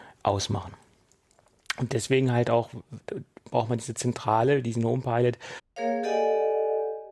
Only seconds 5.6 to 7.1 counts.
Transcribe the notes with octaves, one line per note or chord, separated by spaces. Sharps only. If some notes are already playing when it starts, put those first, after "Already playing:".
A#3 G#4 A#4 C#5 F5
G4 A4 D5 D#5 F#5 G#5